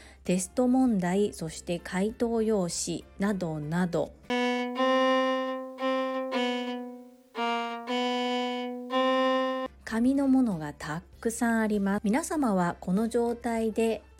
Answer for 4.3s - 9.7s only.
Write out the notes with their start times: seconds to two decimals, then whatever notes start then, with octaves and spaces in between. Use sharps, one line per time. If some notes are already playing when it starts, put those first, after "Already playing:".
Already playing: B3
4.76 C4
5.79 C4
6.32 B3
7.35 A#3
7.88 B3
8.91 C4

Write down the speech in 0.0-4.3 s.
テスト問題そして回答用紙などなど